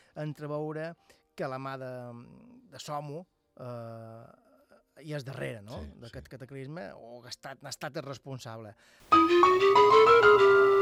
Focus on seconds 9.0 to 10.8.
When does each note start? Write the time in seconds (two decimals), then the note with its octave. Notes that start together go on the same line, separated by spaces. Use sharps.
9.12 E4 D#6
9.28 F4
9.43 F#4 C#6
9.60 G4
9.75 G#4 B5
9.90 A4 C6
10.06 A#4 E6
10.22 G#4 F6
10.38 G4